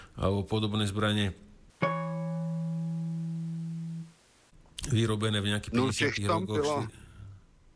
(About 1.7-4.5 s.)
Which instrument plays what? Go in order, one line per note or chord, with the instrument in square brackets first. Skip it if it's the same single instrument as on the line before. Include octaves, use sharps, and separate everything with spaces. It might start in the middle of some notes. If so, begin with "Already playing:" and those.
[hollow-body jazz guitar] E3 C#5